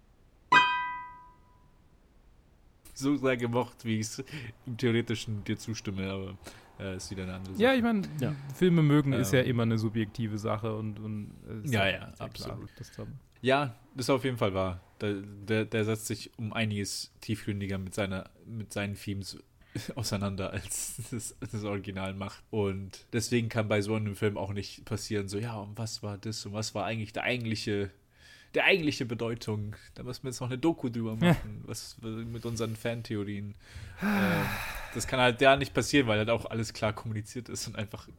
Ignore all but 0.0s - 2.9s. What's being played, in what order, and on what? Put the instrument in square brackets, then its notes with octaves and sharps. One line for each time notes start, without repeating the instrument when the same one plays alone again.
[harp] B5 D#6 G6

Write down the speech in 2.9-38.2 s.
so sehr gemocht, wie ich es im Theoretischen dir zustimme, aber äh, ist wieder eine andere Sache. Ja, ich meine, Ja. Filme mögen ist ja Ähm. immer eine subjektive Sache und, und äh, ist Ja, ja klar, absolut. da- Ja, das ist auf jeden Fall wahr. Der, der, der setzt sich um einiges tiefgründiger mit, seiner, mit seinen Themes auseinander, als das, das Original macht. Und deswegen kann bei so einem Film auch nicht passieren, so, ja, und was war das und was war eigentlich der eigentliche, der eigentliche Bedeutung. Da müssen wir jetzt noch eine Doku drüber machen, was mit unseren Fantheorien. äh, das kann halt da nicht passieren, weil halt auch alles klar kommuniziert ist und einfach